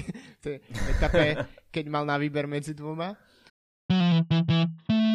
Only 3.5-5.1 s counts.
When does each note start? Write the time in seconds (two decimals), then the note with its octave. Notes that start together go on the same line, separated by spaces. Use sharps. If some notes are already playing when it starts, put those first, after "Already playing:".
3.90 F#3
4.00 F3
4.11 E3
4.31 E3
4.50 E3
4.90 A3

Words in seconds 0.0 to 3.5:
v tej etape, keď mal na výber medzi dvoma.